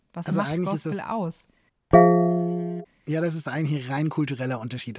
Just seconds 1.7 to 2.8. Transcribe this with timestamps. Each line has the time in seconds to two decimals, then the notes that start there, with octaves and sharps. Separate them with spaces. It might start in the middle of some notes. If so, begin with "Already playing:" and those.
1.93 F3 G#4 E5 F5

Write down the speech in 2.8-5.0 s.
Ja, das ist eigentlich ein rein kultureller Unterschied.